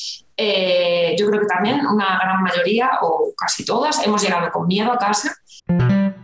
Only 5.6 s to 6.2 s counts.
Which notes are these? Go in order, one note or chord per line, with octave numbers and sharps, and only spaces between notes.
F3
B2
G3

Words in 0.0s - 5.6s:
eh, yo creo que también una gran mayoría o casi todas hemos llegado con miedo a casa,